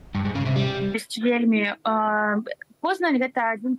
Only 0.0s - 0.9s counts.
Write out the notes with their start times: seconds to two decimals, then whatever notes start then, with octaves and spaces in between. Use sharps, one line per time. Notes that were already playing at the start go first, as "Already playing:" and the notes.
0.15 G2
0.25 G#2
0.36 C#3
0.46 C3
0.56 G3